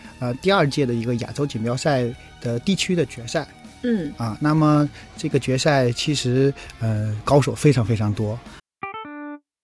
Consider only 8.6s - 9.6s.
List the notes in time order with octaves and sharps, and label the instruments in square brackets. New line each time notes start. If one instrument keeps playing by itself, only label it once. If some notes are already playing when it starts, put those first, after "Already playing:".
[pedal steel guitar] G4
A4
D4